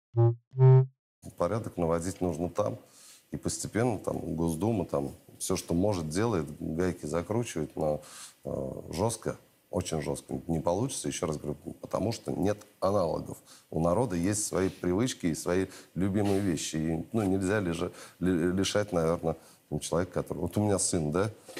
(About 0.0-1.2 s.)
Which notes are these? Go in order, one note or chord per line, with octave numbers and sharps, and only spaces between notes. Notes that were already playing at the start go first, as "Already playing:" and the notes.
A#2
C3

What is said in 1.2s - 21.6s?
порядок наводить нужно там. И постепенно там Госдума там все, что может, делает, гайки закручивает, но э, жестко, очень жестко не получится, еще раз говорю, потому что нет аналогов. У народа есть свои привычки и свои любимые вещи. И ну, нельзя лежа- ли- лишать, наверное, человека, который... Вот у меня сын, да,